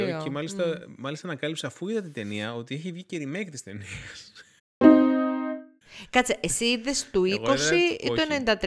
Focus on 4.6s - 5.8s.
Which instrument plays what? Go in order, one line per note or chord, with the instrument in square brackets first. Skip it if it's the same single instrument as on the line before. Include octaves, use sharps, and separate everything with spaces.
[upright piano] C4 D#4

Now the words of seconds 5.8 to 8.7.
Κάτσε, εσύ είδες του 20 ή το 93.